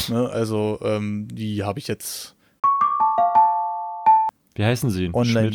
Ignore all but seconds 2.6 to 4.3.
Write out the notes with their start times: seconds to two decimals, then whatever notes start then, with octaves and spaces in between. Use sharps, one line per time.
2.64 C#6
2.81 D6
3.00 A5
3.18 F5
3.35 A5
4.06 A5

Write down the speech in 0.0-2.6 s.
Ne? Also, ähm, die habe ich jetzt.